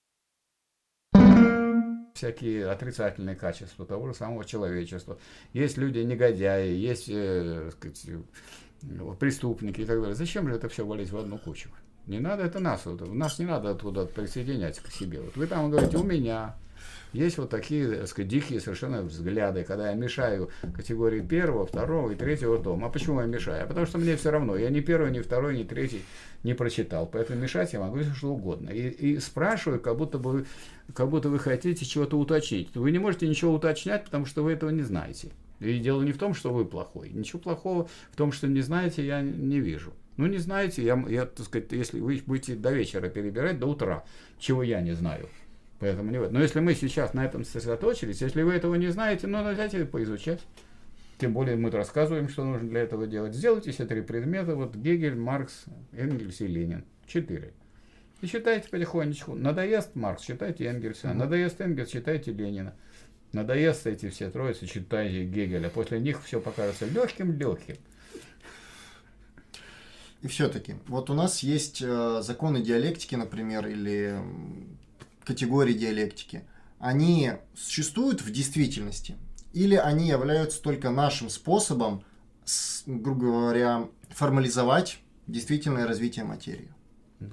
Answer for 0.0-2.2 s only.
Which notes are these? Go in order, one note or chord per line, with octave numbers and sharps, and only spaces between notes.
G3
B3
G3
A3
A#3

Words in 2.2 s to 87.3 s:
всякие отрицательные качества того же самого человечества. Есть люди негодяи, есть э, так сказать, э, преступники и так далее. Зачем же это все валить в одну кучу? Не надо это нас. Нас не надо оттуда присоединять к себе. Вот вы там говорите, у меня есть вот такие, так сказать, дикие совершенно взгляды, когда я мешаю категории первого, второго и третьего дома. А почему я мешаю? А потому что мне все равно. Я ни первый, ни второй, ни третий не прочитал. Поэтому мешать я могу все что угодно. И, и спрашиваю, как будто бы как будто вы хотите чего-то уточнить. Вы не можете ничего уточнять, потому что вы этого не знаете. И дело не в том, что вы плохой. Ничего плохого в том, что не знаете, я не вижу. Ну, не знаете, я, я, так сказать, если вы будете до вечера перебирать, до утра, чего я не знаю. Поэтому не в этом. Но если мы сейчас на этом сосредоточились, если вы этого не знаете, ну, дайте поизучать. Тем более мы рассказываем, что нужно для этого делать. Сделайте себе три предмета. Вот Гегель, Маркс, Энгельс и Ленин. Четыре. И читайте потихонечку. Надоест Маркс, читайте Энгельса. Надоест Энгельс, читайте Ленина. Надоест эти все троицы, читайте Гегеля. После них все покажется легким-легким. И все-таки, вот у нас есть э, законы диалектики, например, или категории диалектики. Они существуют в действительности? Или они являются только нашим способом, с, грубо говоря, формализовать действительное развитие материи? Ну,